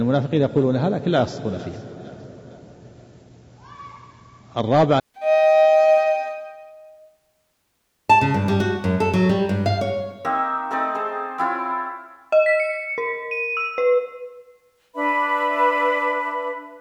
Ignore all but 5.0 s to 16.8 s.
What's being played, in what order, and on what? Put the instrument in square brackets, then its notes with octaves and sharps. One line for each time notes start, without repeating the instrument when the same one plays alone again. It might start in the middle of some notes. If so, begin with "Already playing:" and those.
[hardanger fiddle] D#5 G5
[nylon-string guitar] A5
C#3
G2
G3
F#4
F#2
A4
F#3
G3
G2
F5
C#5
[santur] A#3 C4 D#4 E5
A3 C4 D#4 D5
G#4 C5 A5
C4 E4 F4 C#5
[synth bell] D#5
B6
C#7
A#4
D#7
E6
B4
[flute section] D4 B4 E5 B5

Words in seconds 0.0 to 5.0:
المنافقين يقولونها لكن لا يصدقون فيها الرابع